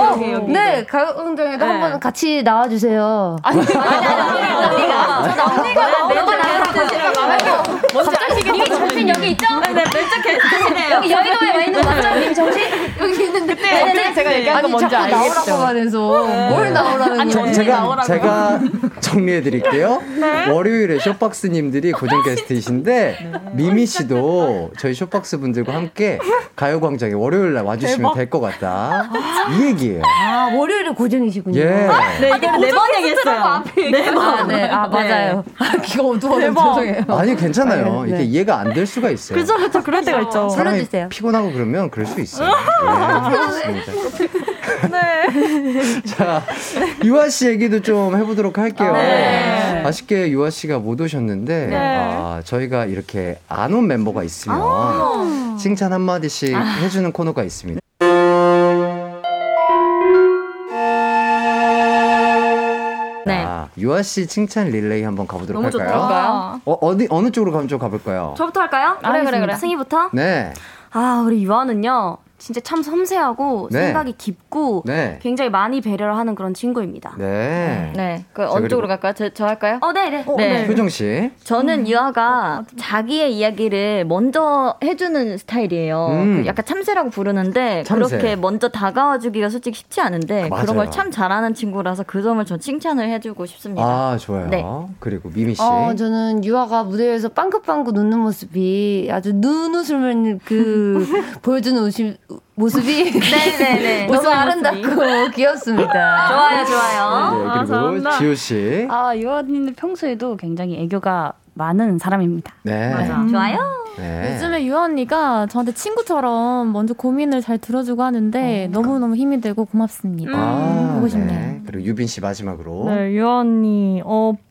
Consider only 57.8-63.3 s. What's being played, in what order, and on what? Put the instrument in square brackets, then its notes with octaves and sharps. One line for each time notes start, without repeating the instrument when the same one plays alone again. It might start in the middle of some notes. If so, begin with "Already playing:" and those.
[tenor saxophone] F3
[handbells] F5
E5
B5
F4
F#4
F6
[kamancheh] A#3 A5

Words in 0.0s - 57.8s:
네. 어, 네, 가요광장에도 한번 같이 나와주세요. 아니, 갑자기 이미 정신 여기 있죠? 네네, 멘트 게스트시네요. 여기 여의도에 와 있는 거죠? 님 정신? 여기 있는데. 그때 제가 얘기한 거 아니, 뭔지 자꾸 알겠죠? 나오라고 하면서 뭘 나오라는 아니, 거예요? 제가? 제가 정리해 드릴게요. 네. 월요일에 쇼박스님들이 고정 게스트이신데 미미 씨도 저희 쇼박스 분들과 함께 가요광장에 월요일 날 와주시면. 될 것 같다. 이 얘기예요. 아, 월요일에 고정이시군요. 예. 네, 이거는 네번 얘기했어요. 네 번. 아, 네. 아, 맞아요. 아, 귀가 어두워서 죄송해요. 아니 괜찮아요. 네, 이게 네. 이해가 안 될 수가 있어요. 그죠, 그죠. 그럴 때가 있죠. 사람이 불러주세요. 피곤하고 그러면 그럴 수 있어요. 네, 좋습니다. 네. 자, 유아 씨 얘기도 좀 해보도록 할게요. 네. 아쉽게 유아 씨가 못 오셨는데, 네. 아, 저희가 이렇게 안 온 멤버가 있으면 아. 칭찬 한마디씩 아. 해주는 코너가 있습니다.